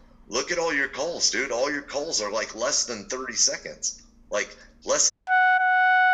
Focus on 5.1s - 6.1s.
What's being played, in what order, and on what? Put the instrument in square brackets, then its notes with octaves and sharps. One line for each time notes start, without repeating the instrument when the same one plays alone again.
[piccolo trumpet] F#5
F#5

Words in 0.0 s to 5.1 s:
look at all your calls, dude. All your calls are like less than 30 seconds. Like, less